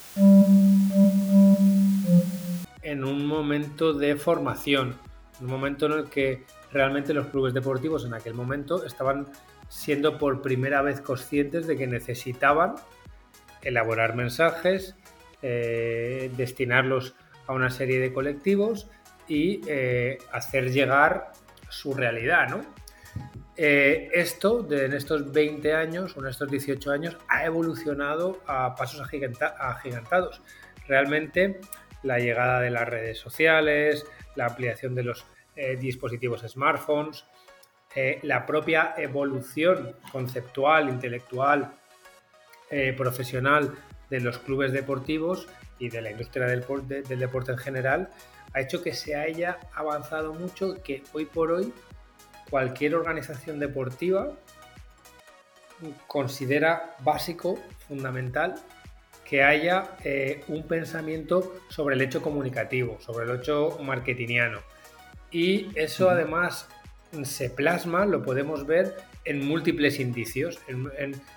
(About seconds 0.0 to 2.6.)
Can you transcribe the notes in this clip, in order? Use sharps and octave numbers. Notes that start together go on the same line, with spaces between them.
G3
G3
G3
F3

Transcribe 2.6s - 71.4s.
en un momento de formación, un momento en el que realmente los clubes deportivos en aquel momento estaban siendo por primera vez conscientes de que necesitaban elaborar mensajes, eh, destinarlos a una serie de colectivos y eh, hacer llegar su realidad, ¿no? Eh, esto en estos 20 años o en estos 18 años ha evolucionado a pasos agigantados. Realmente la llegada de las redes sociales, la ampliación de los eh, dispositivos smartphones, eh, la propia evolución conceptual, intelectual, eh, profesional de los clubes deportivos y de la industria del, deporte en general, ha hecho que se haya avanzado mucho, que hoy por hoy cualquier organización deportiva considera básico, fundamental, que haya un pensamiento sobre el hecho comunicativo, sobre el hecho marketingiano y eso además se plasma, lo podemos ver en múltiples indicios, en,